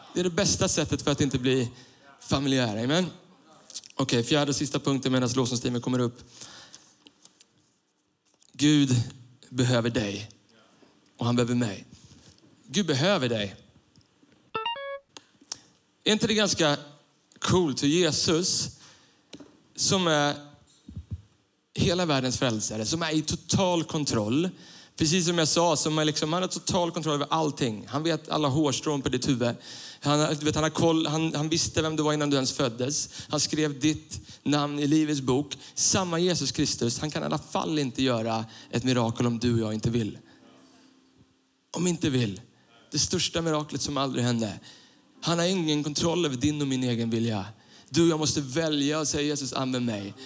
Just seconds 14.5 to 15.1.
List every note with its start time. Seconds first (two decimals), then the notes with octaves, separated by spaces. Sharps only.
14.55 A4
14.66 A#5
14.76 C#5